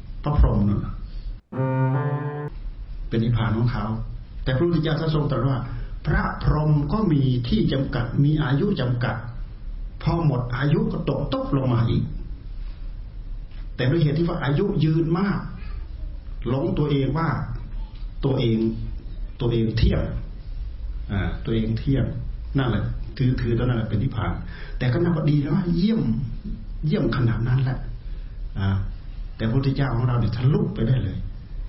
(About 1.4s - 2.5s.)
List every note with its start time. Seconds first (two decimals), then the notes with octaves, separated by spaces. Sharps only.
1.53 C3
1.94 D3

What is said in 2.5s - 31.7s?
เป็นนิพพานของเขาแต่พระพุทธเจ้าทรงตรัสว่าพระพรหมก็มีที่จำกัด มีอายุจำกัดพอหมดอายุก็ตกตกลงมาอีกแต่ด้วยเหตุที่ว่าอายุยืนมากหลงตัวเองว่าตัวเองตัวเองเที่ยงอ่าตัวเองเที่ยงนั่นแหละถือถือตัวนั้นแหละเป็นนิพพานแต่ก็นับว่าดีนะว่าเยี่ยมเยี่ยมขนาดนั้นแหละแต่พระพุทธเจ้าของเราเนี่ยทะลุไปได้เลย